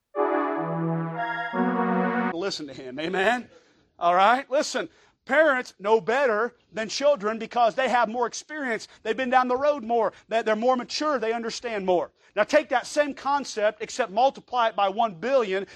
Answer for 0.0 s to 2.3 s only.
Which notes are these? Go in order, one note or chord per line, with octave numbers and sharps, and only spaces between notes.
D4 E4 F#4 G#4 D5
E3
F5 A#5 G#6
F#3 A#3 B3 F#4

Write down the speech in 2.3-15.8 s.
to listen to him. Amen? All right? Listen, parents know better than children because they have more experience. They've been down the road more. They're more mature. They understand more. Now take that same concept, except multiply it by one billion